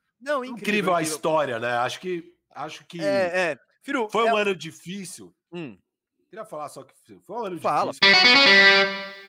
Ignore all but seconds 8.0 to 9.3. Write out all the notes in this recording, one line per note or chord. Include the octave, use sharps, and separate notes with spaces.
G3
F#4
B3
C#4
G3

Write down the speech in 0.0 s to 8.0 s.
Não, incrível, incrível, a história, né? Acho que acho que é, é. Firu, foi um é... ano difícil. Hum. Queria falar só que foi um ano fala, difícil.